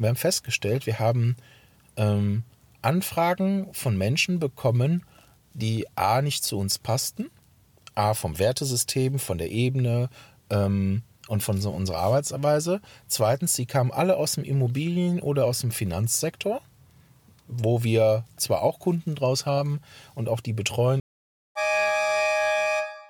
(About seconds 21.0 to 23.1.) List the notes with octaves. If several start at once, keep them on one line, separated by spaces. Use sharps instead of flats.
D#5 G#5 D6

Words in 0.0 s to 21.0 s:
wir haben festgestellt, wir haben ähm, Anfragen von Menschen bekommen, die A nicht zu uns passten, A vom Wertesystem, von der Ebene ähm, und von so unserer Arbeitsweise. Zweitens, sie kamen alle aus dem Immobilien- oder aus dem Finanzsektor, wo wir zwar auch Kunden draus haben und auch die betreuen